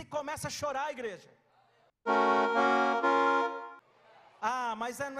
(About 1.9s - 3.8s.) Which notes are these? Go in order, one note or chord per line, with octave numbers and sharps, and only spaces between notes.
A3 C#4 F#4 A#4
A#3 C#4 F#4
C#4 F4 A#4